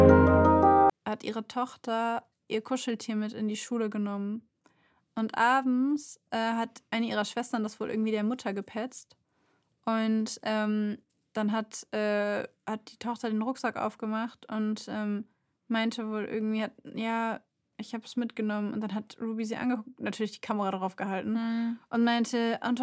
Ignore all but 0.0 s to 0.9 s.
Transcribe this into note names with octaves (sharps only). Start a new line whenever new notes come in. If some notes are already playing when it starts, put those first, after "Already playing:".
Already playing: F2 D#3 G#3 C4 C5
A#4
D#4
D#4
G4